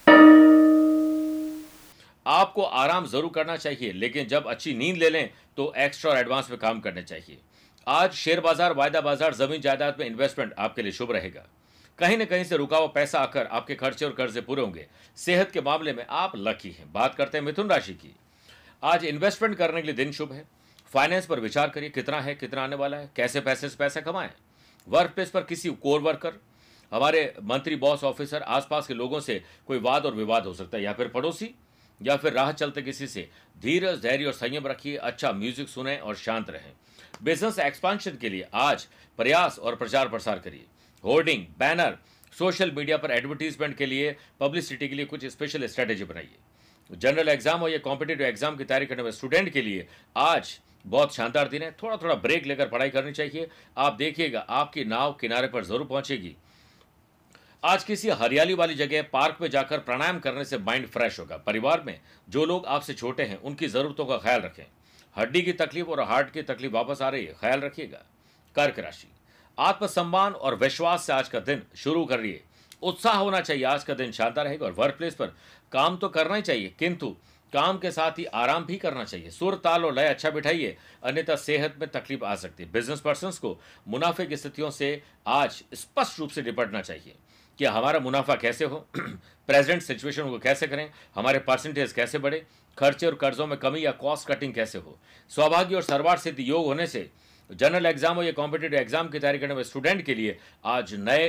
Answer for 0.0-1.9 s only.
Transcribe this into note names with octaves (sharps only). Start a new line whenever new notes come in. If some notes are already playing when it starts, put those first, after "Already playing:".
D#4 A#4 D5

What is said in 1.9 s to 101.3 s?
आपको आराम ज़रूर करना चाहिए, लेकिन जब अच्छी नींद ले लें तो एक्स्ट्रा और एडवांस में काम करने चाहिए। आज शेयर बाज़ार, वायदा बाज़ार, ज़मीन जायदाद में इन्वेस्टमेंट आपके लिए शुभ रहेगा। कहीं ना कहीं से रुका हुआ पैसा आकर आपके खर्चे और कर्जे पूरे होंगे। सेहत के मामले में आप लकी हैं। बात करते हैं मिथुन राशि की। आज इन्वेस्टमेंट करने के लिए दिन शुभ है। फाइनेंस पर विचार करिए, कितना है, कितना आने वाला है, कैसे पैसे से पैसा कमाएँ? वर्क प्लेस पर किसी कोर वर्कर हमारे मंत्री बॉस ऑफिसर आसपास के लोगों से कोई वाद और विवाद हो सकता है, या फिर पड़ोसी? या फिर राह चलते किसी से धीरज धैर्य और संयम रखिए अच्छा म्यूज़िक सुने और शांत रहें। बिज़नेस एक्सपांशन के लिए आज प्रयास और प्रचार प्रसार करिए। होर्डिंग बैनर सोशल मीडिया पर एडवर्टीजमेंट के लिए पब्लिसिटी के लिए कुछ स्पेशल स्ट्रेटेजी बनाइए। जनरल एग्ज़ाम और या कॉम्पिटेटिव एग्ज़ाम की तैयारी करने वाले स्टूडेंट के लिए आज बहुत शानदार दिन है। थोड़ा थोड़ा ब्रेक लेकर पढ़ाई करनी चाहिए। आप देखिएगा, आपकी नाव किनारे पर ज़रूर पहुंचेगी। आज किसी हरियाली वाली जगह पार्क में जाकर प्राणायाम करने से माइंड फ्रेश होगा। परिवार में जो लोग आपसे छोटे हैं, उनकी जरूरतों का ख्याल रखें। हड्डी की तकलीफ़ और हार्ट की तकलीफ़ वापस आ रही है, ख्याल रखिएगा। कर्क राशि। आत्मसम्मान और विश्वास से आज का दिन शुरू करिए। उत्साह होना चाहिए, आज का दिन शानदार रहेगा और वर्क प्लेस पर काम तो करना ही चाहिए, किंतु काम के साथ ही आराम भी करना चाहिए। सुर, ताल और लय अच्छा बिठाइए, अन्यथा सेहत में तकलीफ़ आ सकती है। बिज़नेस पर्सन को मुनाफे की स्थितियों से आज स्पष्ट रूप से निपटना चाहिए। कि हमारा मुनाफा कैसे हो? प्रेजेंट सिचुएशन को कैसे करें? हमारे परसेंटेज कैसे बढ़े? खर्चे और कर्जों में कमी या कॉस्ट कटिंग कैसे हो? सौभाग्य और सर्वार्थ सिद्धि योग होने से जनरल एग्ज़ाम हो या कॉम्पिटेटिव एग्ज़ाम की तैयारी करने वाले स्टूडेंट के लिए आज नए